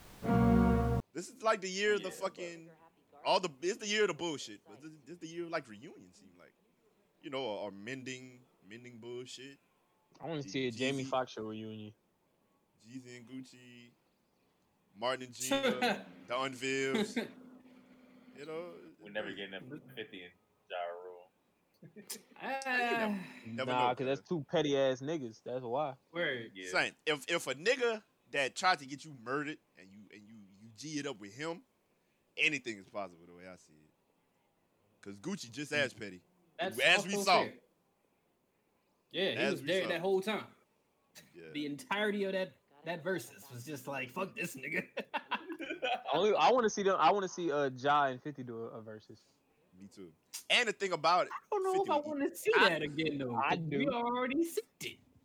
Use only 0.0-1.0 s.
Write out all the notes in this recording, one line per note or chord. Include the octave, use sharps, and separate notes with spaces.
C#2 B2 F#3 A#3